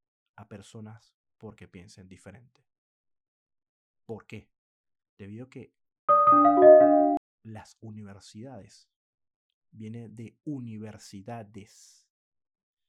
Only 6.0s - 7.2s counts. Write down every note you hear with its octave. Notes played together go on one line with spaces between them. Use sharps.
D5 D#6
D#6
D4
F5
F#4
D#5
D4 F5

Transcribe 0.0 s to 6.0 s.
a personas porque piensen diferente. ¿Por qué? Debido a que